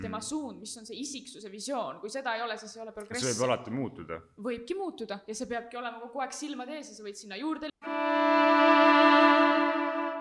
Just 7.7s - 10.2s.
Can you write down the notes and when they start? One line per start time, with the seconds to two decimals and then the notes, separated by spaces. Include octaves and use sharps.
7.88 D4 E4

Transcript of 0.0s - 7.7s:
-hmm. tema mhm. suund, mis on see isiksuse visioon, kui seda ei ole, siis ei ole progressi. see võib alati muutuda. võibki muutuda ja see peabki olema kogu aeg silmade ees ja sa võid sinna juurde